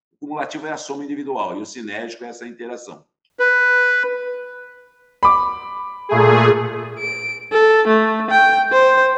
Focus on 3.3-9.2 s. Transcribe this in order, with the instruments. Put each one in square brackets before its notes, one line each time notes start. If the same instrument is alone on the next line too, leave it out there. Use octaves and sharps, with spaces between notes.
[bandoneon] B4
[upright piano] B5 D6
[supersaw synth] A#2 A3 G#4
[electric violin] D7
A4
A3
G5
C5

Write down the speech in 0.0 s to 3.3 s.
cumulativo é a soma individual e o sinérgico é essa interação.